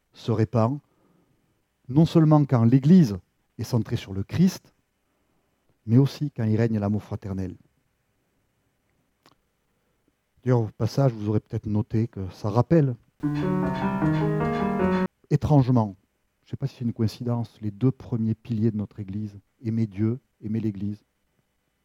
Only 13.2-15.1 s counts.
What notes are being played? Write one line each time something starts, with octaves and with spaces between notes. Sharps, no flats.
D3
F#3
C3
G3
D#3
G#3
A#3
G3
F#3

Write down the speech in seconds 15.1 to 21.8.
étrangement, je ne sais pas si c'est une coïncidence, les deux premiers piliers de notre Église, aimer Dieu, aimer l'Église.